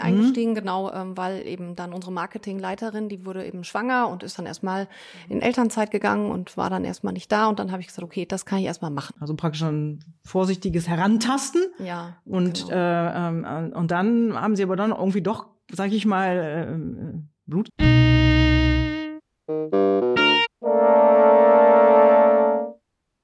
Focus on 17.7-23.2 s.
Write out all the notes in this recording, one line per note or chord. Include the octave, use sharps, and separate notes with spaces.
C2 B2 D#4
D#3
G2
B2
D2 A#4
A3 A#3 C#4 A4 A#4 D5